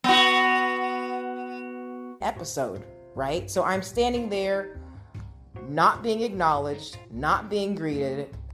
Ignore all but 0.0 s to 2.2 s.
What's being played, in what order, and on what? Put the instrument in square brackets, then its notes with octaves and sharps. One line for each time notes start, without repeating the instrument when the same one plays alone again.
[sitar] B3 F#4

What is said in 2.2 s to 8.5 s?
episode, right? So I'm standing there not being acknowledged, not being greeted.